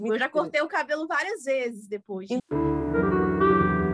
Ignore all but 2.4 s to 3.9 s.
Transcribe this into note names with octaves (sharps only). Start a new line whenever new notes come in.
D2 D3 E4
D3
E3
F#2 F#3 A#4
G4
F#4
E3 G4
F#3
E2 E3